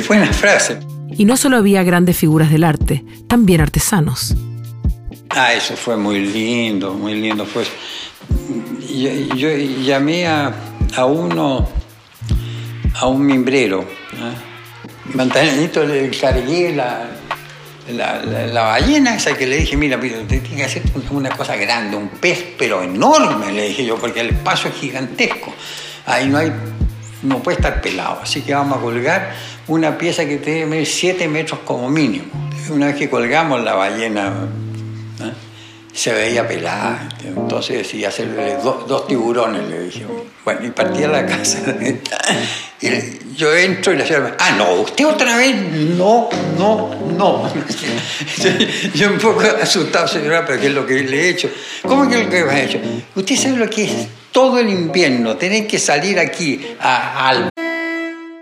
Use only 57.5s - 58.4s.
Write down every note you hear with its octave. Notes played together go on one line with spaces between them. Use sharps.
E4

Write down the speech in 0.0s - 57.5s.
fue una frase. Y no solo había grandes figuras del arte, también artesanos. Ah, eso fue muy lindo, muy lindo. Fue. Yo, yo llamé a, a, uno, a un mimbrero. ¿eh? Mantanito le cargué la, ballena esa que le dije, mira, tiene que hacer una cosa grande, un pez, pero enorme, le dije yo, porque el espacio es gigantesco. Ahí no hay, no puede estar pelado. Así que vamos a colgar una pieza que tiene 7 metros como mínimo. Una vez que colgamos la ballena, se veía pelada. Entonces decía hacerle dos, tiburones, le dije. Bueno, y partía a la casa. y yo entro y la señora ah, no, usted otra vez, no, no, no. yo un poco asustado, señora, pero ¿qué es lo que le he hecho? ¿Cómo que es lo que me ha hecho? Usted sabe lo que es todo el invierno, tener que salir aquí al